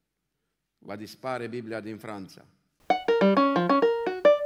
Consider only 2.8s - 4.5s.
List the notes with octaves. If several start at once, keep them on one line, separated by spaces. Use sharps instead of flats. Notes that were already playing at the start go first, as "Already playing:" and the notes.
F#5
A#4
G3
C#4
F3
C#4
A#4
F#4
D5